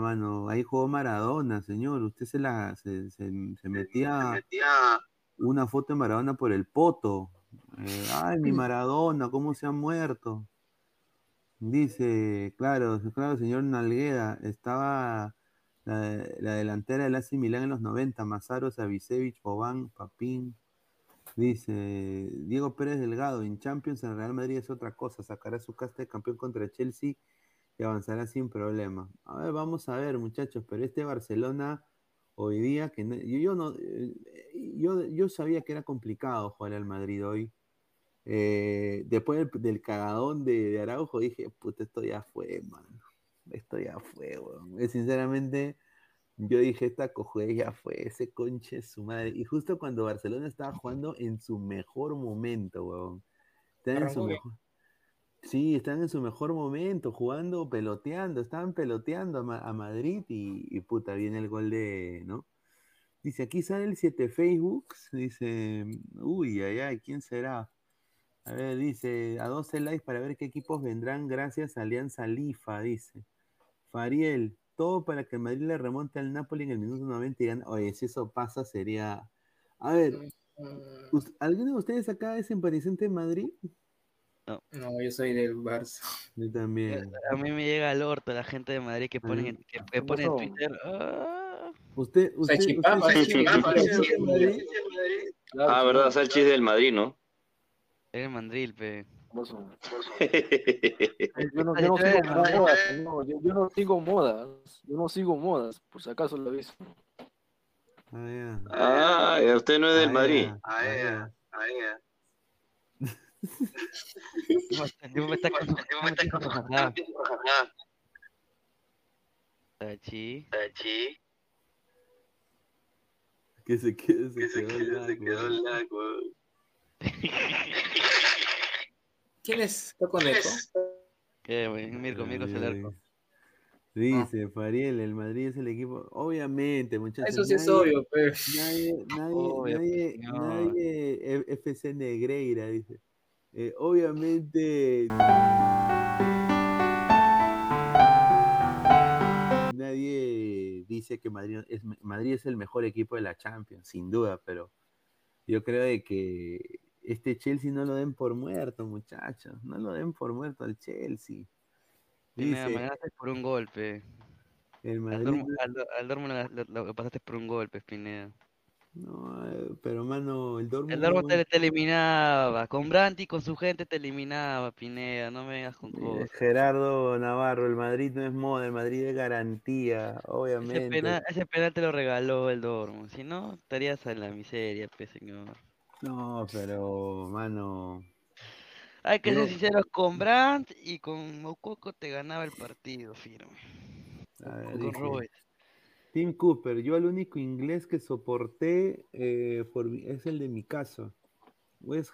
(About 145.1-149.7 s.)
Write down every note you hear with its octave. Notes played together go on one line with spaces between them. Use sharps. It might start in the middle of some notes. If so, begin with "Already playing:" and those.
Already playing: A2
F#5
G3 G5
D4
F#4
G3
D4
F#4
A3 A5
E4
D3
F#5
C3 G5
F#3
E2
G5
D3 F#5
G3
C4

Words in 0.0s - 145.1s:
mano. Ahí jugó Maradona, señor. Usted se la se, se- se metía una foto de Maradona por el poto. Eh, ay, mi Maradona, ¿cómo se ha muerto? Dice, claro, claro, señor Nalgueda, estaba la, la delantera del AC Milán en los 90, Mazaro, Savicevic, Boban, Papín. Dice, Diego Pérez Delgado, en Champions en Real Madrid es otra cosa, sacará su casta de campeón contra Chelsea y avanzará sin problema. A ver, vamos a ver, muchachos, pero este Barcelona hoy día, que no- yo, no, yo, yo sabía que era complicado jugar al Madrid hoy. Eh, después del, cagadón de, de Araujo, dije, puta, esto ya fue, mano. Esto ya fue, weón. Sinceramente, yo dije, esta cojue ya fue, ese conche es su madre. Y justo cuando Barcelona estaba jugando en su mejor momento, weón. Estaban en su mejor- Sí, están en su mejor momento, jugando, peloteando, estaban peloteando a, Ma- a Madrid y, y puta, viene el gol de, ¿no? Dice, aquí sale el 7 Facebook, dice, uy, ay, ay, ¿quién será? A ver, dice, a 12 likes para ver qué equipos vendrán gracias a Alianza Lifa, dice. Fariel, todo para que el Madrid le remonte al Napoli en el minuto 90 y gane. Oye, si eso pasa sería... A ver, ¿us- ¿alguno de ustedes acá es simpatizante de Madrid? No. No, yo soy del Barça. Yo también. A mí me llega al orto la gente de Madrid que pone, en- que, que pone en? Twitter. "Ah". Usted, usted, Salchipapa, usted- salchipapa, Madrid? Ah, ¿verdad? Salchis del Madrid, ¿no? El mandril, pe. Yo no, yo no sigo modas, no, yo, yo no sigo modas, yo no sigo modas, por si acaso lo aviso. Ah, ya, usted no es del Ah, Madrid. Ah, ya. Ah, ya. Yo me está con Tachi. Tachi. Que se quede, se Que se quedó quede, se. ¿Quién es? ¿Está con eco? ¿Qué, güey? Mirko, Mirko Celerco. ay. Dice Fariel, el Madrid es el equipo. Obviamente, muchachos. Eso sí es nadie- obvio, pero... Nadie, nadie, Obvio, nadie, nadie, F- FC Negreira dice. Eh, obviamente